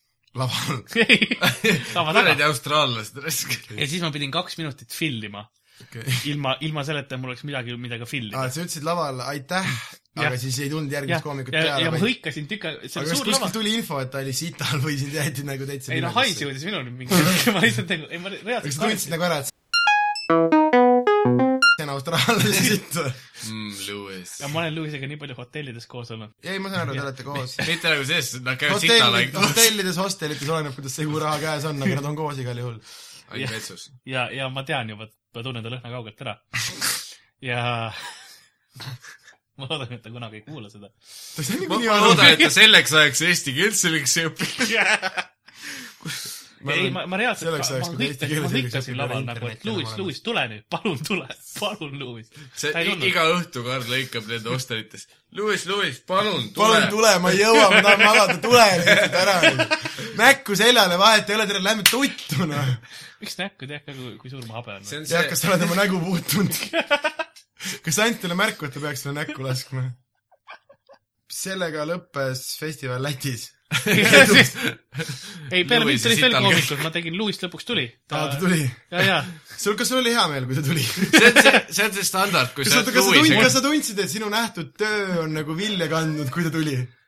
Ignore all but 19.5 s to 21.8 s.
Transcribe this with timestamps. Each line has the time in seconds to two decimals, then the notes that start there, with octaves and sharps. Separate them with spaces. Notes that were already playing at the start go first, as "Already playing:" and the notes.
19.74 F6
19.87 G#5
20.15 E7
20.30 E3
20.52 D#4
20.73 B3
21.07 G#4
21.25 B2
21.39 C4
21.62 F6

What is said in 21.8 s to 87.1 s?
see on austraallase sitt või? mm,. Lewis. ja ma olen Lewisega nii palju hotellides koos olnud. ei, ma saan aru, te olete koos. mitte nagu selles, nad käivad hotellides, ainult koos. hotellides, hostelites, oleneb, kuidas see kuu raha käes on, aga nad on koos igal juhul. ainult vetsus. ja, ja ma tean juba, ma tunnen ta lõhna kaugelt ära. ja ma loodan, et ta kunagi ei kuula seda. ma ma loodan, et ta selleks ajaks eesti keelt selgeks ei õpi. ei, ma, ma reaalselt, ma hõikasin, ma hõikasin laval nagu, et olema Lewis, tule nüüd, palun tule, palun, Lewis. see iga õhtu Karl lõikab nende hostelites. Lewis, Lewis, palun palun tule. tule, ma ei jõua, ma tahan magada, tule lihtsalt ära. näkku seljale, vahet ei ole, tere, lähme tuttu, noh. miks näkku tead ka, kui, kui suur mu habe on tead, see kas, sa oled oma nägu puutunud? Kas sa andsid talle märku, et ta peaks sulle näkku laskma? sellega lõppes festival Lätis. ei, peale mind tulid veel koomikud, ma tegin, Lewis lõpuks tuli. aa, ta tuli. ja, ja, sul, kas sul oli hea meel, kui ta tuli? see on see, see on see standard, kui sa sa, oled kas sa tundsid, kas sa tundsid, et sinu nähtud töö on nagu vilja kandnud, kui ta tuli?